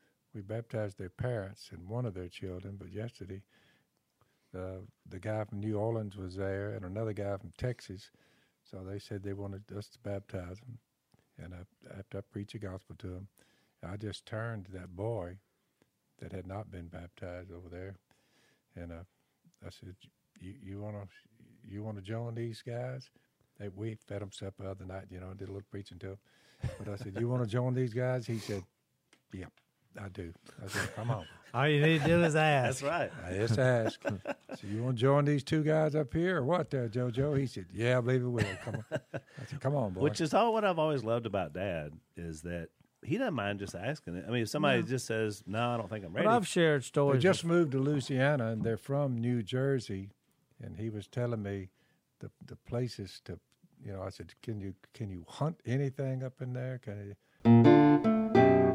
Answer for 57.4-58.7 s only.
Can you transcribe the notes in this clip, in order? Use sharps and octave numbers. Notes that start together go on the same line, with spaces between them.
A#2
D3 D4 F4
A3
F#2 B2 G4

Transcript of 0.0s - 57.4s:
we baptized their parents and one of their children. But yesterday, uh, the guy from New Orleans was there, and another guy from Texas. So they said they wanted us to baptize them, and I, I preached the gospel to them, I just turned to that boy that had not been baptized over there, and uh, I said, "You want to you want to join these guys?" They, we fed them supper the other night, you know, and did a little preaching to them. But I said, "You want to join these guys?" He said, "Yep, I do." I said, "Come on, All you need to do is ask. That's right. I just ask." So you want to join these two guys up here or what, there, JoJo? He said, "Yeah, I believe it will." Come on. I said, "Come on, boy." Which is all what I've always loved about Dad is that he doesn't mind just asking it. I mean, if somebody just says, "No, I don't think I'm ready," But I've shared They stories. just moved to Louisiana and they're from New Jersey, and he was telling me the the places to, you know. I said, "Can you can you hunt anything up in there?" Can he,